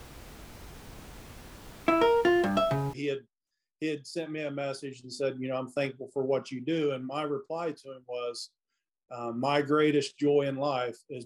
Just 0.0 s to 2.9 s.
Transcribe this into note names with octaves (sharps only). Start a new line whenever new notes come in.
E4
A#4
F4
G2
E5
C#3